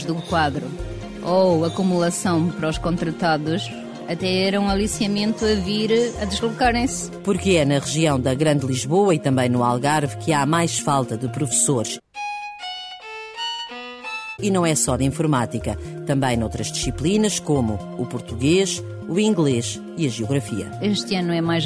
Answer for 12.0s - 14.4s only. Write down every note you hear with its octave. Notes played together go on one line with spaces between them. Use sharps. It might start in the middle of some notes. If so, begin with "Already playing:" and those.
G#5
F#5
A4
A#5 F#6
B3
A5 E6